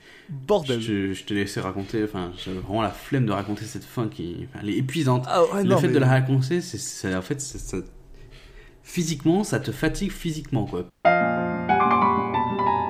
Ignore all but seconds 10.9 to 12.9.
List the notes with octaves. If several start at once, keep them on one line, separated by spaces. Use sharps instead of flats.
F3 D#5 F5
A#2
F3
A#2
G3 F#5 G#5
C6 D6
A#2
C6 D6
G3 B5 C#6
A#2
B2 A5 B5
G3
B5
G#5 A#5